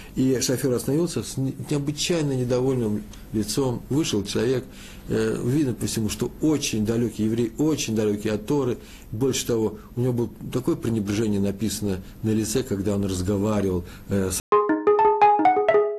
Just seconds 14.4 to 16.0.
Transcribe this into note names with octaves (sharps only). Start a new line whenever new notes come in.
G#4 C6
D#4
G#4
A5
G#4
G#4 G#5
D#4
F#5
G#4
E5
G#4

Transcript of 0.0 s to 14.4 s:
и шофер остановился с необычайно недовольным лицом. Вышел человек, э, видно по всему, что очень далекий еврей, очень далекий от Торы. Больше того, у него было такое пренебрежение написано на лице, когда он разговаривал э, с